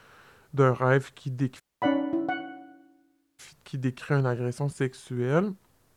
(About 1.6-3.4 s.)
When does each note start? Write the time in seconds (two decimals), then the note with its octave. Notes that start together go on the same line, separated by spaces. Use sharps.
1.82 C#4 D#4 D5 F#5 B5
2.13 E4
2.29 F#5